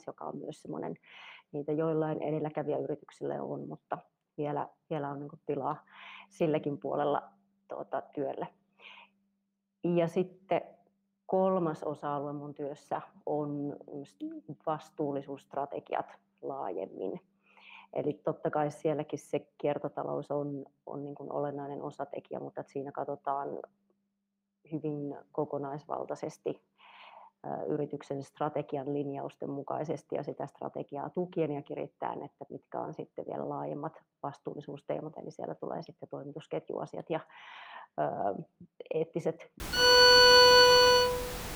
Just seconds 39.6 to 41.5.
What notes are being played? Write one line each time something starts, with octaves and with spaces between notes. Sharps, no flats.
B4 F#6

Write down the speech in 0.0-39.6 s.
joka on myös semmoinen, niitä joillain edelläkävijäyrityksille on, mutta vielä, vielä on niin tilaa silläkin puolella tuota, työlle. Ja sitten kolmas osa-alue mun työssä on vastuullisuusstrategiat laajemmin. Eli totta kai sielläkin se kiertotalous on, on niin kuin olennainen osatekijä, mutta siinä katsotaan hyvin kokonaisvaltaisesti yrityksen strategian linjausten mukaisesti ja sitä strategiaa tukien ja kirittäen, että mitkä on sitten vielä laajemmat vastuullisuusteemat, eli siellä tulee sitten toimitusketjuasiat ja eettiset